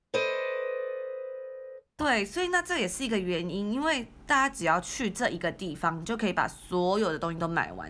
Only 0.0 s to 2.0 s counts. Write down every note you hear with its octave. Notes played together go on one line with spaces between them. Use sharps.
A4 B4 C5 D5 D#5